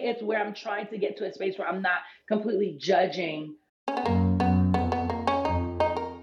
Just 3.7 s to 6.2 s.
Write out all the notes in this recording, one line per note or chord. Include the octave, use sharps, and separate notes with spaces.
C#4
B3
F#2 A#3
F#2 B3
F2 B3
B3
A#3
C#4
F2 D#4
D#4
A#4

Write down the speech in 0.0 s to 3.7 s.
It's where I'm trying to get to a space where I'm not completely judging